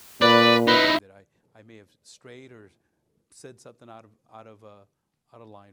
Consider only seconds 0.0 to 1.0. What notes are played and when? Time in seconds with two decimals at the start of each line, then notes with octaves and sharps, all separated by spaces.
0.22 A#2 B4 D5
0.68 D#4 E4 B4